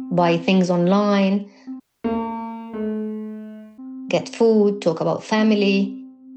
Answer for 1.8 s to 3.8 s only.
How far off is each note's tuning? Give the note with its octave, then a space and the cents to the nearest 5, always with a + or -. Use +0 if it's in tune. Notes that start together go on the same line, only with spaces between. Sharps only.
A#3 -45
A3 -40